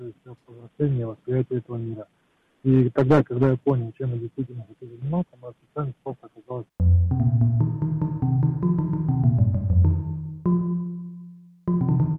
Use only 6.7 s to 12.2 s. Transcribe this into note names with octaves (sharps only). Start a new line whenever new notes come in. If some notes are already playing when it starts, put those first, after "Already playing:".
F2
C3
A#2
A#2
D#3
D#3
D#3
C3
D#3
F3
D#3
D#3
C3
A#2
G2
G2
F2
D#3
F3
F3
C3
D#3
D#3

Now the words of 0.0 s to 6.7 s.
есть повзросление восприятие этого мира. И тогда, когда я понял, чем я действительно хочу заниматься, моя специальность просто оказалась